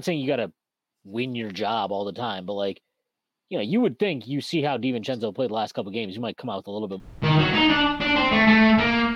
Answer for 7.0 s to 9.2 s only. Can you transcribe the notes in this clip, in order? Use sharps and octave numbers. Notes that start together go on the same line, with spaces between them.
D#3
F#3
D#4
D4
D4
C4
A3
A3
A#3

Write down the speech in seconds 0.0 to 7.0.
saying you got to win your job all the time, but like, you know, you would think you see how DiVincenzo played the last couple games, you might come out with a little bit